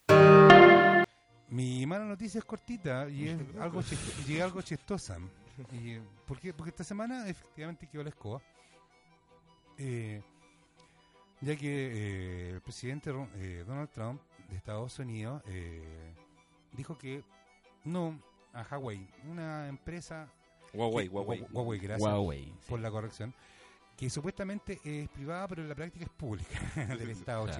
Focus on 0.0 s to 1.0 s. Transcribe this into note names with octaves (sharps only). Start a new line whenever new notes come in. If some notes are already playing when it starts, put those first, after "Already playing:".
D#3 G3
F4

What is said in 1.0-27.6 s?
Mi mala noticia es cortita y es algo, chist- y es algo chistosa. Y, ¿por qué? Porque esta semana efectivamente quedó la escoba. Eh, ya que eh, el presidente eh, Donald Trump de Estados Unidos eh, dijo que no a Huawei, una empresa Huawei, que- Huawei. Hu- Huawei, gracias Huawei. sí. por la corrección, que supuestamente es privada, pero en la práctica es pública del Estado Claro.